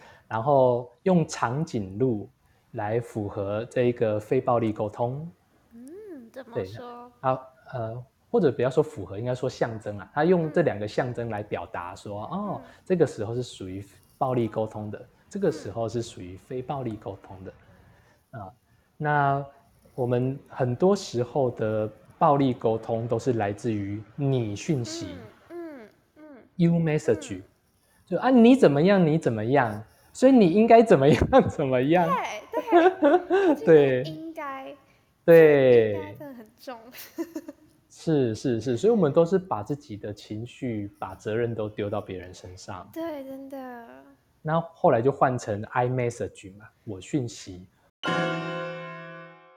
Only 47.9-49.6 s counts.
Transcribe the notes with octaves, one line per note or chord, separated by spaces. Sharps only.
E3 F#4 C5 F6 F#7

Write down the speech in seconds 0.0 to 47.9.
然后用长颈鹿来符合这个非暴力沟通。嗯，怎么说？啊呃，或者不要说符合，应该说象征啊。他用这两个象征来表达说，哦，这个时候是属于暴力沟通的，这个时候是属于非暴力沟通的。啊，那我们很多时候的暴力沟通都是来自于你讯息。嗯嗯 You message，就啊，你怎么样？你怎么样？所以你应该怎么样？怎么样？对，应该对，应该真的很重。是是是，所以我们都是把自己的情绪、把责任都丢到别人身上。对，真的。那后来就换成 I message 嘛，我讯息。